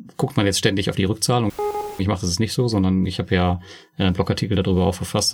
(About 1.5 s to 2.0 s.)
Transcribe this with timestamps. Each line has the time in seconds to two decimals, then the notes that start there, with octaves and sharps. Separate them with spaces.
1.59 G#4
1.74 G#4